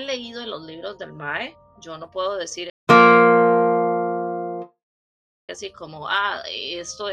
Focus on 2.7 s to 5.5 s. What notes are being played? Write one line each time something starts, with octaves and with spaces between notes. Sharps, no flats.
F3 A#3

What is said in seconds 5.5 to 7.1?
así como, ah, esto